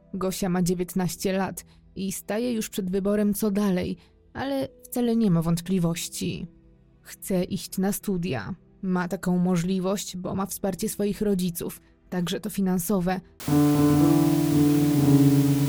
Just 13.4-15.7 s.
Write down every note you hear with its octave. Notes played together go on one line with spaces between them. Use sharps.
D3
D3
D3
E3
D3
E3
D3
C#3
D3
C#3